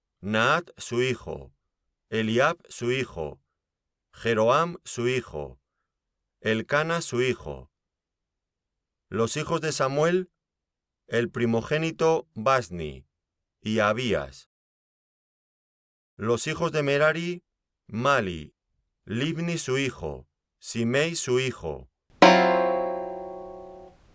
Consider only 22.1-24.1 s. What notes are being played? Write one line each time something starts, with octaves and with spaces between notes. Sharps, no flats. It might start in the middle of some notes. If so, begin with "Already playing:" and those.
F#3 C4 E4 F4